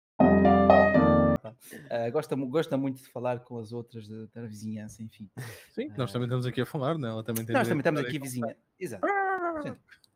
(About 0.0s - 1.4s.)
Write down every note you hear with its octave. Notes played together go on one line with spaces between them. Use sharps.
F2 C3 G3 D4 D#5
D5 F5
D#5
F2 D#3 A#3 D#4 D5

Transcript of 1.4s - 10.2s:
Pá. Uh, gosta, gosta muito de falar com as outras da vizinhança, enfim. Sim, nós uh, também estamos aqui a falar, não? Ela também tem nós também estamos aqui vizinha. Exato.